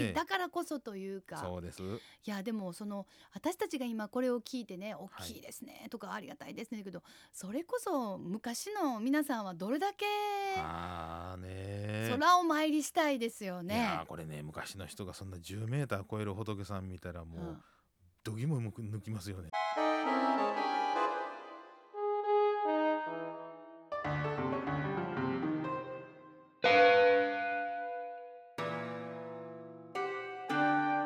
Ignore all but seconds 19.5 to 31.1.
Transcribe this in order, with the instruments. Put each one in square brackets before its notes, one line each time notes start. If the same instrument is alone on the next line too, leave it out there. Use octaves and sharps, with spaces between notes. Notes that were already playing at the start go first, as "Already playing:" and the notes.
[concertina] E5 F#5 G#5 C6
D#4 A4 D5 D#5 G5
C4 C#4 E4 A#4 E5
G#3 G#4 C#5 A5
D4 G4 A#4 G5 G#5 B5
E4 F4 G#4 B4 C5 D5
[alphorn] G#4
G#4
D#4
E3
[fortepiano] D5
D2
A4
C3
C#4
D2
G3
F3
C3
D#3
C5
[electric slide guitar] B4 F5
[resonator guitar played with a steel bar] A#2 E3 B4
G4 C5 F#5
[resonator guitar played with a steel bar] D3 D4 A4 [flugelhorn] G5